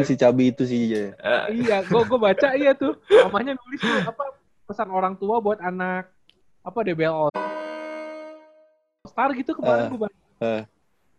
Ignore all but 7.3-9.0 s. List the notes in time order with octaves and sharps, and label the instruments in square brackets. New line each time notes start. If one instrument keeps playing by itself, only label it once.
[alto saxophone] D#4 [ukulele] B4 B5